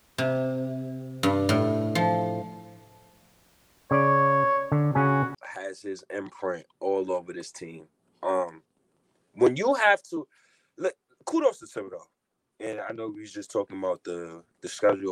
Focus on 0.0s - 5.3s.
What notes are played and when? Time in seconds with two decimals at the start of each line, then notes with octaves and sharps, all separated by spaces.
0.18 C3
1.23 G2
1.49 A2
1.95 F3
3.91 C#3 C#5 D5
4.72 D3
4.95 C#3 C#4 F#4 G#5